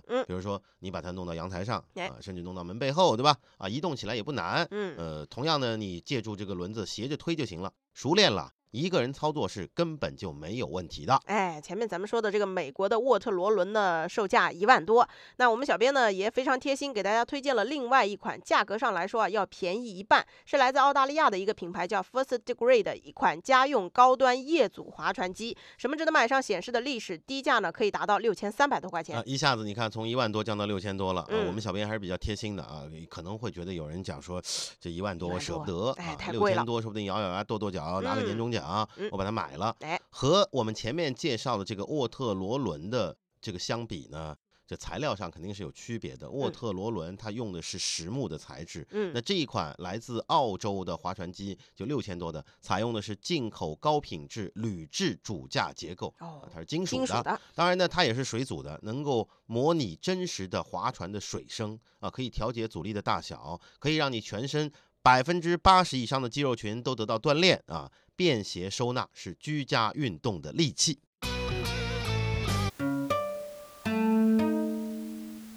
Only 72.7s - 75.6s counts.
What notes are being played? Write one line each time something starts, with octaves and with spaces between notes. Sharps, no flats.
C#3
D5
A3
D#4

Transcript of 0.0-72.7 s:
嗯比如说你把它弄到阳台上哎啊，甚至弄到门背后，对吧？啊，移动起来也不难。嗯，呃，同样呢，你借助这个轮子斜着推就行了，熟练了，一个人操作是根本就没有问题的。哎，前面咱们说的这个美国的沃特罗伦呢，售价一万多。那我们小编呢也非常贴心，给大家推荐了另外一款，价格上来说啊要便宜一半，是来自澳大利亚的一个品牌叫 First Degree 的一款家用高端业组划船机。什么值得买上显示的历史低价呢，可以达到六千三百多块钱啊，。一下子你看从一万多降到六千多了啊！嗯我们小编还是比较贴心的啊，可能会觉得有人讲说这一万多我舍不得啊，哎太贵了六千多说不定咬咬牙跺跺脚拿个年嗯终奖，嗯我把它买了。哎，和我们前面介绍的这个沃特罗伦的这个相比呢，这材料上肯定是有区别的。沃嗯特罗伦它用的是实木的材质，嗯那这一款来自澳洲的划船机就六千多的，采用的是进口高品质铝制主架结构，哦啊它是金属的。属的，当然呢，它也是水阻的，能够模拟真实的划船的水声啊，可以调节阻力的大小，可以让你全身百分之八十以上的肌肉群都得到锻炼啊。便携收纳是居家运动的利器。